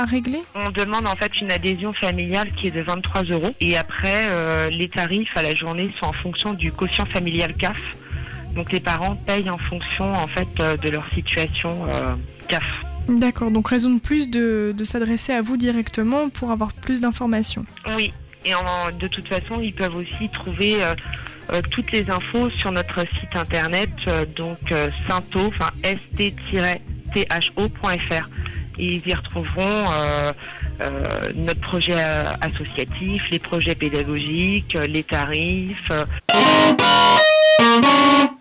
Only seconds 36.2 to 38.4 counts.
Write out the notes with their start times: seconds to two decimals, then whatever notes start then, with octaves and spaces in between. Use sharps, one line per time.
36.30 G#3 F5
36.41 C4 D#4
36.80 B4 F5
37.17 D#5
37.60 A#3
37.83 C#4 D4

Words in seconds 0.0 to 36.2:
régler On demande en fait une adhésion familiale qui est de 23 euros et après euh, les tarifs à la journée sont en fonction du quotient familial CAF. Donc les parents payent en fonction en fait euh, de leur situation CAF. D'accord, donc raison de plus de, de s'adresser à vous directement pour avoir plus d'informations. Oui, et de toute façon, ils peuvent aussi trouver euh, euh, toutes les infos sur notre site internet, euh, donc Sainto, enfin st-tho.fr. Et ils y retrouveront notre projet associatif, les projets pédagogiques, les tarifs,